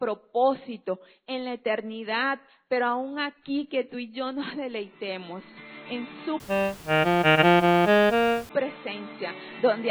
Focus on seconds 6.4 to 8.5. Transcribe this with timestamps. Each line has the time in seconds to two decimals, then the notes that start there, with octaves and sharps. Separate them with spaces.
6.49 G3
6.86 D#3
7.04 F3
7.24 D#3
7.37 D#3
7.43 F3
7.61 F3
7.86 G#3
8.11 A#3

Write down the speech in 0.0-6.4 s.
propósito en la eternidad, pero aún aquí que tú y yo nos deleitemos en su